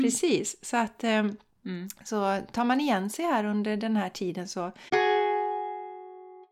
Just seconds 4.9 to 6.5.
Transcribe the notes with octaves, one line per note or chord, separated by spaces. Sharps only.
F#4 G#4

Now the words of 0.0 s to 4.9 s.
precis. Så att eh, mm. så tar man igen sig här under den här tiden så